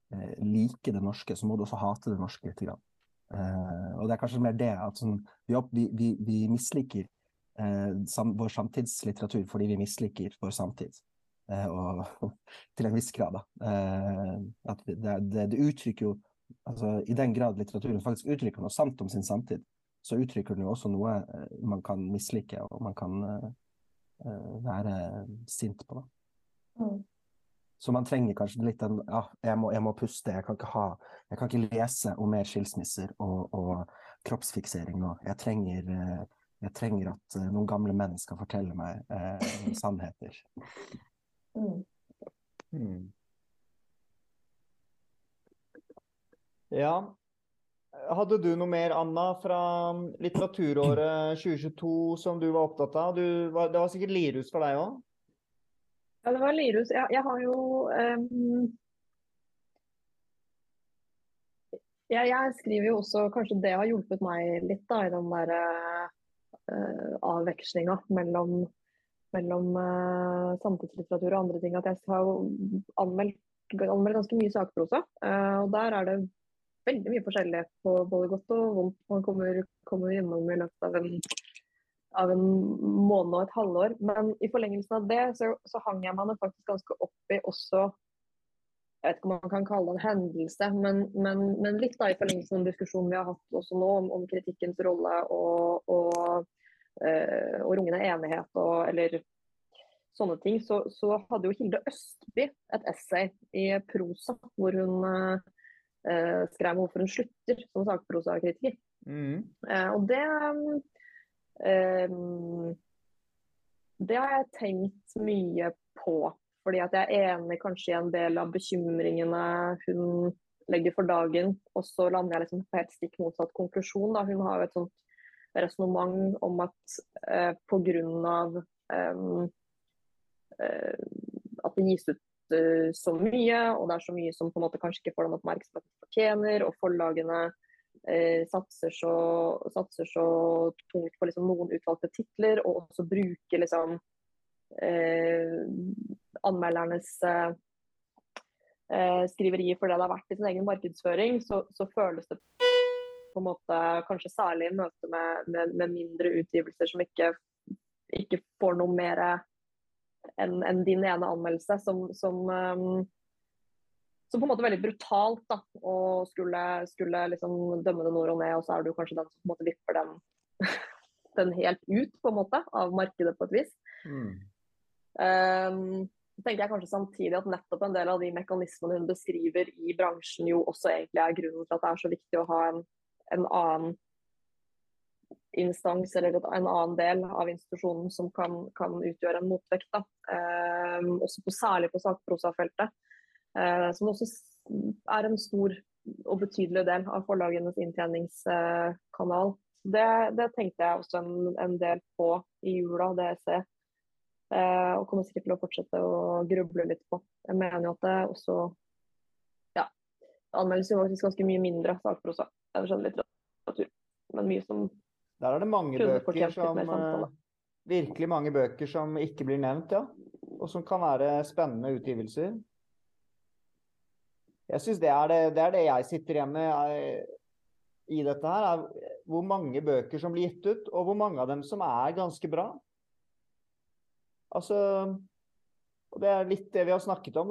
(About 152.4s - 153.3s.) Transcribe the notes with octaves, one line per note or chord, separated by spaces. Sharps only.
B4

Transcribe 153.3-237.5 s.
på en måte kanskje særlig i møte med, med, med mindre utgivelser som ikke, ikke får noe mer enn en din ene anmeldelse, som, som, um, som, på en måte veldig brutalt da, å skulle, skulle liksom dømme det nord og ned, og så er du kanskje den som på en vipper den, den helt ut på en måte, av markedet på et vis. Mm. Um, tenker jeg kanskje samtidig at nettopp en del av de mekanismene hun beskriver i bransjen, jo også egentlig er grunnen til at det er så viktig å ha en, en annen instans eller en annen del av institusjonen som kan, kan utgjøre en motvekt. Eh, også på, særlig på sakprosafeltet, som også er en stor og betydelig del av forlagenes inntjeningskanal. Det, det tenkte jeg også en, en del på i jula, det jeg ser. Eh, og kommer sikkert til å fortsette å gruble litt på. Jeg mener jo at det også ja, anmeldes jo faktisk ganske mye mindre sakprosa enn skjønnlitteratur. Men mye som Der er det mange bøker som uh, Virkelig mange bøker som ikke blir nevnt, ja. Og som kan være spennende utgivelser. Jeg syns det, det, det, er det jeg sitter igjen med er, i dette her. er Hvor mange bøker som blir gitt ut, og hvor mange av dem som er ganske bra. Altså og Det er litt det vi har snakket om.